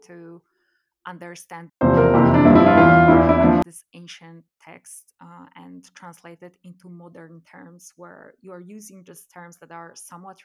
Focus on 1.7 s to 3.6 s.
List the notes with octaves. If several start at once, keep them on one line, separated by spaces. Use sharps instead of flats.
E2 C3 F3 C5
A#4
F2 C3 E3 G4
D4
G2 F3 E4
E4
F4
E2 E3 F4
E2 E3 E4
E4
F3 D4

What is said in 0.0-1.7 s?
to understand